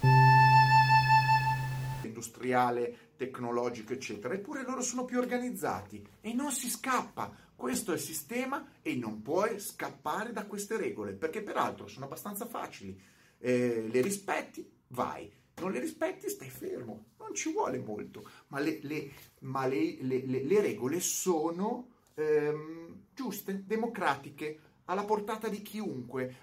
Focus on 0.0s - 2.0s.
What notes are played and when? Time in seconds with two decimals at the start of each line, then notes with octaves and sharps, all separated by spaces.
0.03 C3 A5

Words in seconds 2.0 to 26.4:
industriale, tecnologico, eccetera. Eppure loro sono più organizzati e non si scappa. Questo è il sistema e non puoi scappare da queste regole, perché peraltro sono abbastanza facili. Eh, le rispetti, vai. Non le rispetti, stai fermo. Non ci vuole molto. Ma le, le, ma le, le regole sono ehm, giuste, democratiche, alla portata di chiunque,